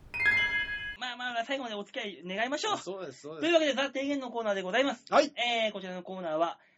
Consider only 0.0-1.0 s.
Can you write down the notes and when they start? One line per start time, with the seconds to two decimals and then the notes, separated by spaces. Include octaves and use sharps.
0.14 D#7
0.20 C7
0.26 G#6
0.31 C7
0.37 F#7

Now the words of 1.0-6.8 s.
まあまあ最後までお付き合い願いましょう。そうです、そうです。というわけで、ザ・提言のコーナーでございます。はい。えー、こちらのコーナーは、